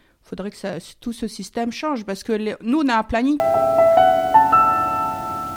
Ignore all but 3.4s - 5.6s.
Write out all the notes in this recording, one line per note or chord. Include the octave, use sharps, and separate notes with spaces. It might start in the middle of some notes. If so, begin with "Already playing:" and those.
Already playing: E5 G5
E5
E5
F#5
A5
E6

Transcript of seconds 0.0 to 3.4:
faudrait que ça, tout ce système change parce que les- nous on a un planning